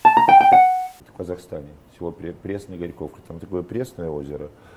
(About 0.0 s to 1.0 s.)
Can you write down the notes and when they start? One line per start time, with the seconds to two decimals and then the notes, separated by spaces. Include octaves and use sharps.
0.05 A5
0.17 A#5
0.29 G5
0.41 G5
0.53 F#5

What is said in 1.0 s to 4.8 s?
Это в Казахстане, Пре- Пресная Горьковка. Там такое пресное озеро,